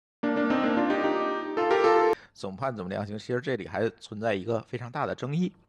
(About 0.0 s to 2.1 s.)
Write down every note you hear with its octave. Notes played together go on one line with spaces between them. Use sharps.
A#3 D4
A#3 D4
C4 D#4
A#3 D4
D4 F4
D#4 G4
D#4 G4
F4 A4
G4 A#4
F4 A4